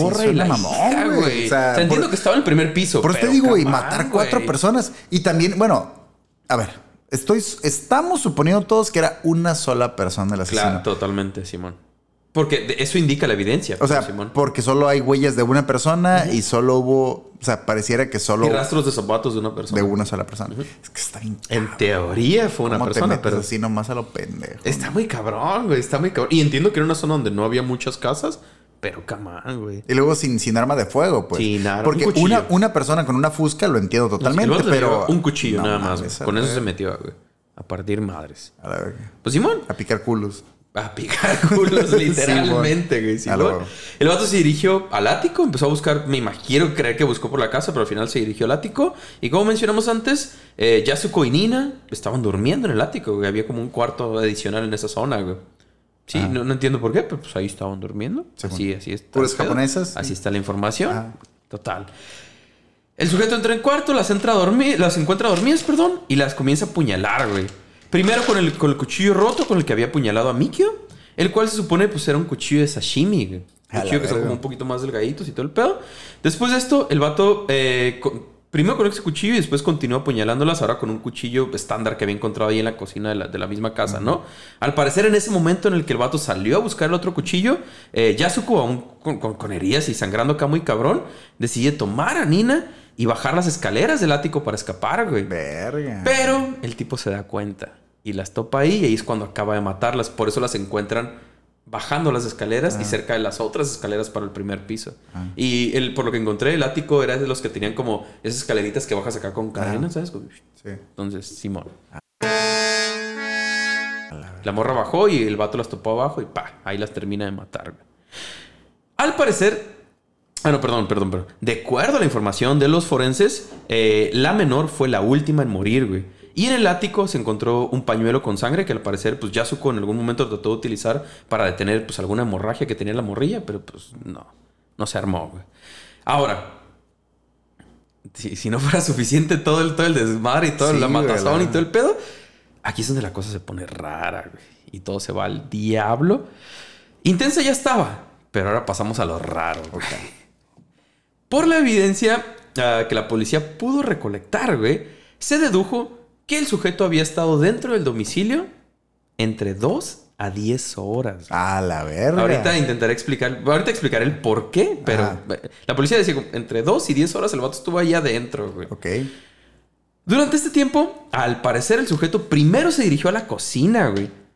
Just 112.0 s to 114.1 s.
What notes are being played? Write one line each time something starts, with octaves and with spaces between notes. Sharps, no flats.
G#3 A3
C#4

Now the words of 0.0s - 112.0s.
morra y la mamón, güey. O sea, entiendo por- que estaba en el primer piso. Por eso te digo, güey, matar cuatro personas. Y también, bueno, a ver, estoy, estamos suponiendo todos que era una sola persona el asesino. Claro, totalmente, Simón. Porque eso indica la evidencia. O sea, Simón. porque solo hay huellas de una persona y solo hubo, o sea, pareciera que solo Y rastros de zapatos de una persona. de una sola persona. Es que está bien. En teoría fue una ¿Cómo te persona, pero así nomás a lo pendejo. está muy cabrón, güey. Está muy cabrón. Y entiendo que era una zona donde no había muchas casas, pero camán, güey. Y luego sin, sin arma de fuego, pues. Sin arma, Porque un una, una persona con una fusca lo entiendo totalmente, pero. un cuchillo No nada más. Con eso se metió, güey. A partir madres. A la verga. Pues Simón. A picar culos. A picar culos, literalmente, güey. Huevo. El vato se dirigió al ático, empezó a buscar, me imagino creer que buscó por la casa, pero al final se dirigió al ático. Y como mencionamos antes, eh, Yasuko y Nina estaban durmiendo en el ático, güey. Había como un cuarto adicional en esa zona, güey. Sí, Ah. no, no entiendo por qué, pero pues ahí estaban durmiendo. Simón. así, así está. Puras japonesas. Así está la información. Ah. Total. El sujeto entra en cuarto, las entra a dormir, las encuentra dormidas, perdón, y las comienza a apuñalar, güey. Primero con el, con el cuchillo roto con el que había apuñalado a Mikio, el cual se supone pues era un cuchillo de sashimi, güey. Cuchillo que son como un poquito más delgaditos y todo el pedo. Después de esto, el vato, eh, co- primero con ese cuchillo y después continuó apuñalándolas, ahora con un cuchillo estándar que había encontrado ahí en la cocina de la, de la misma casa, ¿no? Al parecer, en ese momento en el que el vato salió a buscar el otro cuchillo, eh, Yasuko, aún con, con- con heridas y sangrando acá muy cabrón, decide tomar a Nina y bajar las escaleras del ático para escapar, güey. Verga. Pero el tipo se da cuenta y las topa ahí y ahí es cuando acaba de matarlas. Por eso las encuentran bajando las escaleras y cerca de las otras escaleras para el primer piso. Ah. Y el, por lo que encontré, el ático era de los que tenían como esas escaleritas que bajas acá con cadenas, ¿sabes? Sí. Entonces, Simón.